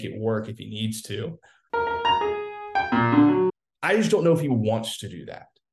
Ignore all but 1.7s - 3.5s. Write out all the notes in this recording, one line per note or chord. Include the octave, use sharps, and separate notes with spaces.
A#4
A#4
A#5
G#4
G5
A#2
D3
F#3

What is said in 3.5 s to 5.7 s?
I just don't know if he wants to do that.